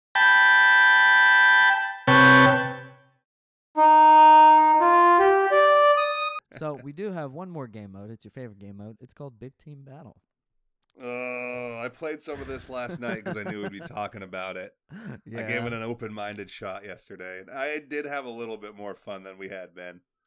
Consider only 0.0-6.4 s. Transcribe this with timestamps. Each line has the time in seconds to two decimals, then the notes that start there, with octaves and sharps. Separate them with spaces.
0.15 G5 A5 B5
2.07 C3 B4 C#5 G5 A5
3.77 D#4
4.80 F4
5.19 G4
5.51 D5
5.97 D#6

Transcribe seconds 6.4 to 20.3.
so we do have one more game mode it's your favorite game mode it's called big team battle Oh, I played some of this last night because I knew we'd be talking about it. yeah I gave it an open-minded shot yesterday, and I did have a little bit more fun than we had been.